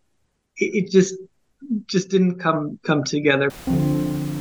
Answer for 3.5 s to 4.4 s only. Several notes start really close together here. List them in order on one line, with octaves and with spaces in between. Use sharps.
C4 F3 D3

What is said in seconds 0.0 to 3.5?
it just just didn't come come together.